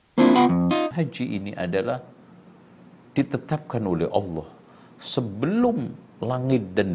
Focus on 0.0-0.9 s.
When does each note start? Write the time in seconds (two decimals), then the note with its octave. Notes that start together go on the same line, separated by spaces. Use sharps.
0.18 A#3 C4 D4 E4 F4
0.35 B3 F4 F#5 G5 B5
0.49 F2
0.71 D#4 F4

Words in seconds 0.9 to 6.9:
haji ini adalah ditetapkan oleh Allah. Sebelum langit dan